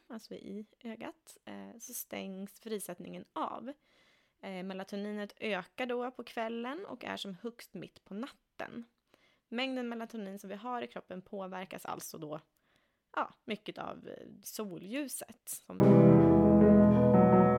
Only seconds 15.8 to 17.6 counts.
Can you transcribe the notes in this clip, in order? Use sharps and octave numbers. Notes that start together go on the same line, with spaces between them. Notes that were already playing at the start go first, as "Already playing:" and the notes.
Already playing: C3 E3 G3 G#3
E3
E2
G#3
G#3
G#3
B2
B3
F#3
F#3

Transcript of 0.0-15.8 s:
alltså i ögat, eh, så stängs frisättningen av. Melatoninet ökar då på kvällen och är som högst mitt på natten. Mängden melatonin som vi har i kroppen påverkas alltså då ja, mycket av solljuset som,